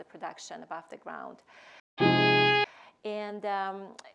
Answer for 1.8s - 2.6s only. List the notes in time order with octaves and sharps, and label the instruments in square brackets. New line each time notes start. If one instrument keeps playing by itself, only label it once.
[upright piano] C3 F3 G#3 C4 D#4 [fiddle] G#4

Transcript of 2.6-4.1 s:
And, um,